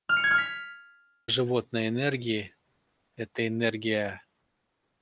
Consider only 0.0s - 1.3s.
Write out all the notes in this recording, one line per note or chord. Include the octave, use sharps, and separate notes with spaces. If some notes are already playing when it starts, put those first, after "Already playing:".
F6
C#7
G#6
F6
B6